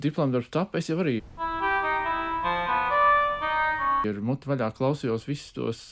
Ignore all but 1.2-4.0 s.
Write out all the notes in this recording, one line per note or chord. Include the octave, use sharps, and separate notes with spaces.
E4
G4
D#4
E4
F3
B3
D5
D#4
C#4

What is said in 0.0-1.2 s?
diploms darbs tapu, es jau arī